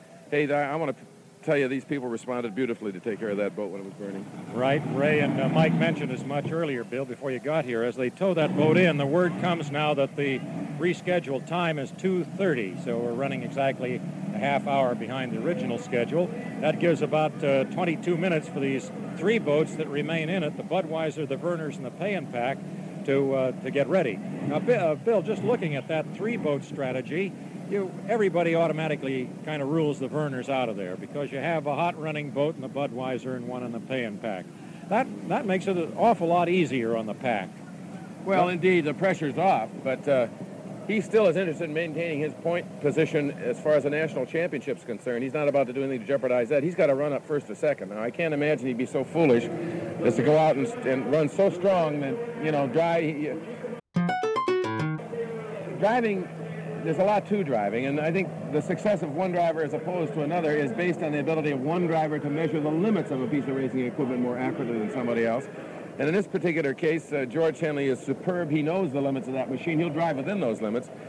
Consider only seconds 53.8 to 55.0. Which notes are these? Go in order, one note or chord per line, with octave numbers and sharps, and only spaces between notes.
F3
F#5
A4
C6
F#4
A2
D#3